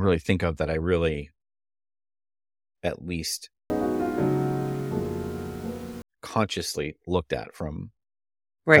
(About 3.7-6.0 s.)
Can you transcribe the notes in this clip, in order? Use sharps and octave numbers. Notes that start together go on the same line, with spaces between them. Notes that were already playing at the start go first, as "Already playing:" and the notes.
Already playing: G#2 F#3 B3 C#4 D#4 G#4 B4
F#4
F4
C#3 F3 F#3 G#3 D#4
F2 F3 A#3 F4 G#4
F3 A#3 F4 B4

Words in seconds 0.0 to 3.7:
really think of that I really at least